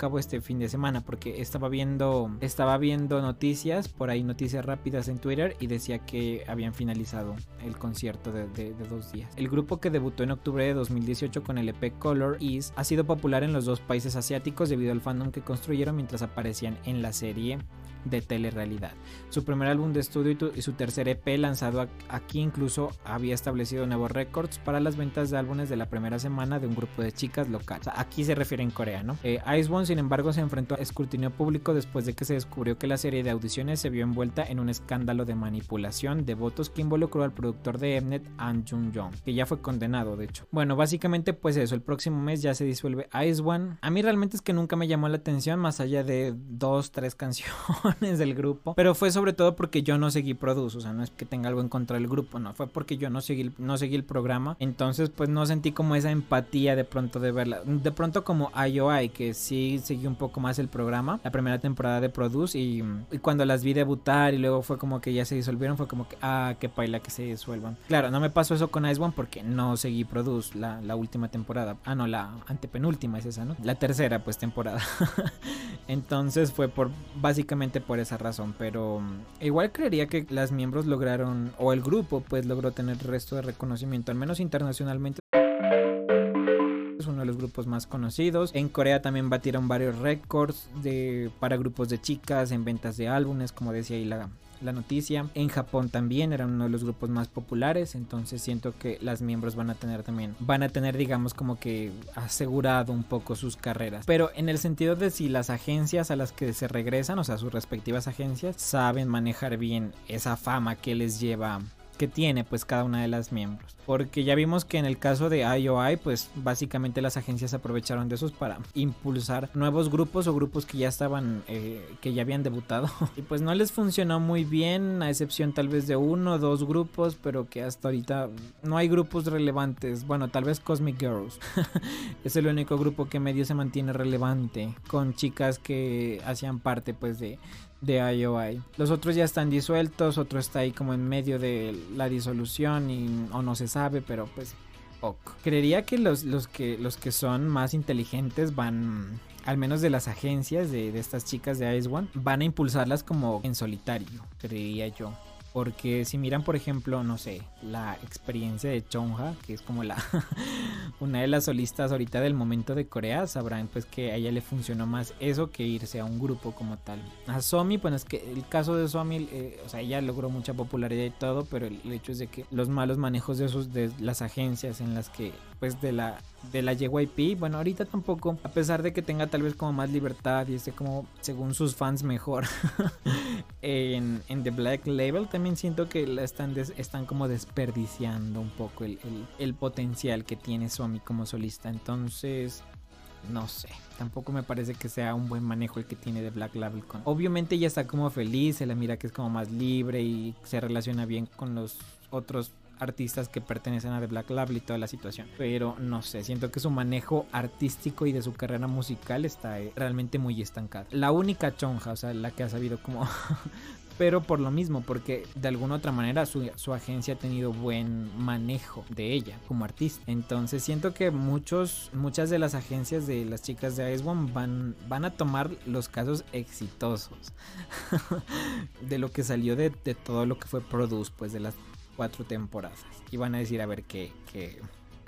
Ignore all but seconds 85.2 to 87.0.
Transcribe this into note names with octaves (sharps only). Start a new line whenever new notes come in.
D4 C5 E5
G3 E5
A#4 D5
D4
G3 A4 C5
D4
A4 C5
D4